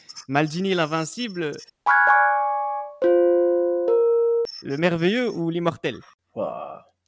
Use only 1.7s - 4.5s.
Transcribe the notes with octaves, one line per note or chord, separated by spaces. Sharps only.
G#5 B5 C#6 F6 F#6 G#6
D5 G#5 C#6
F4 C5
A#4